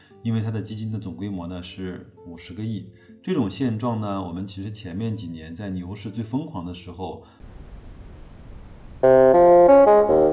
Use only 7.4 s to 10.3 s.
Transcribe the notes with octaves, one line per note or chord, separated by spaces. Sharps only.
C3
F3
C#4
G#3
D#2